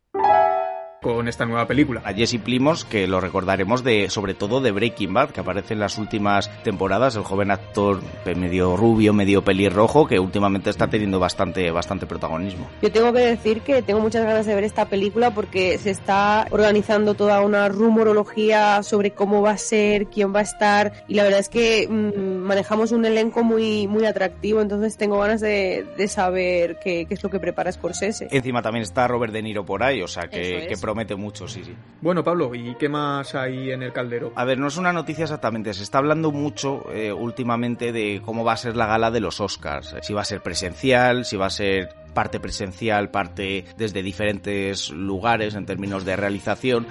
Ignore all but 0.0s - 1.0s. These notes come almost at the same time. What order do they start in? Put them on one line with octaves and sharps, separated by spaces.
G4 A5 G#5 E5 F#5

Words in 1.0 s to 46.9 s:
con esta nueva película. A Jesse Plimos, que lo recordaremos de, sobre todo de Breaking Bad, que aparece en las últimas temporadas, el joven actor medio rubio, medio pelirrojo, que últimamente está teniendo bastante, bastante protagonismo. Yo tengo que decir que tengo muchas ganas de ver esta película porque se está organizando toda una rumorología sobre cómo va a ser, quién va a estar, y la verdad es que mmm, manejamos un elenco muy, muy atractivo, entonces tengo ganas de, de saber qué, qué, es lo que prepara Scorsese. Encima también está Robert De Niro por ahí, o sea que, que promete mucho, sí, sí. Bueno, Pablo, ¿y qué más hay en el caldero? A ver, no es una noticia exactamente, se está hablando mucho eh, últimamente de cómo va a ser la gala de los Oscars, si va a ser presencial, si va a ser parte presencial, parte desde diferentes lugares en términos de realización.